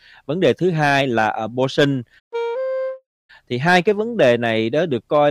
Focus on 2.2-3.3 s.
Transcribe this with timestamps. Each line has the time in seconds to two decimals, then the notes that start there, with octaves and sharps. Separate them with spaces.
2.34 A#4
2.56 C5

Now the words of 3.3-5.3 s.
Thì hai cái vấn đề này đó được coi